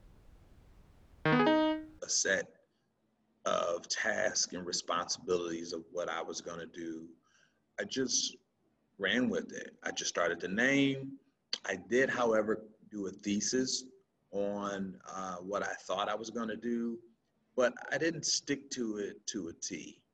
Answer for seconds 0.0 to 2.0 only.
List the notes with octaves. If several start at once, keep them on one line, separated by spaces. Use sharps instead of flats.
D#3
B3
G#4
D#4